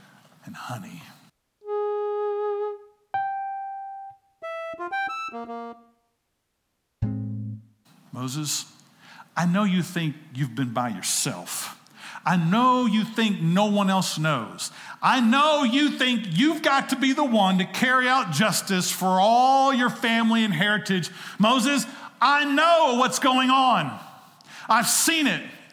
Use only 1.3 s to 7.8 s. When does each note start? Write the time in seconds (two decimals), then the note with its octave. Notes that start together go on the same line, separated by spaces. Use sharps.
1.64 G#4
3.14 G5
4.43 E5
4.79 F4
4.92 G5
5.09 E6
5.33 A#3
5.47 A#3
7.02 A2 G#3 C4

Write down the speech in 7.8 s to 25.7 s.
Moses, I know you think you've been by yourself. I know you think no one else knows. I know you think you've got to be the one to carry out justice for all your family and heritage. Moses, I know what's going on. I've seen it.